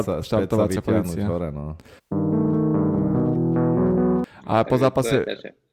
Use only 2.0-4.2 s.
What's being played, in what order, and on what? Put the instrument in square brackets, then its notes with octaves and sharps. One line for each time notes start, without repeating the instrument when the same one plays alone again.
[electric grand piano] G2 [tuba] D#3
[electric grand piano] A3
A3
G2
[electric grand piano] C2 [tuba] D#3
[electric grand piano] B2
[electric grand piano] B2 [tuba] E3
[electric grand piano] B2
[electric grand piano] E2 [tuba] F#3
[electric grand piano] B3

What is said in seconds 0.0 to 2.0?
štartovacia pozícia. Hore, no.